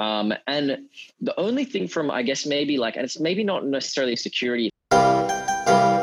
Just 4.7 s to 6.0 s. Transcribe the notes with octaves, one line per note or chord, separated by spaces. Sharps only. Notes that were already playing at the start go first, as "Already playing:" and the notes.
C2 C3 E3 G3 F5
G5
G5
C2 C3 E3 G3 F5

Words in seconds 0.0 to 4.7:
Um, and the only thing from I guess maybe like, and it's maybe not necessarily a security